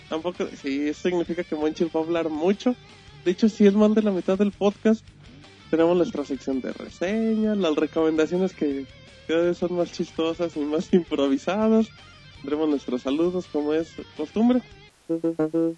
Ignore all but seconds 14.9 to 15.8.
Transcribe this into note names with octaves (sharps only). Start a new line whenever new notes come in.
E3
E3
D#3
E3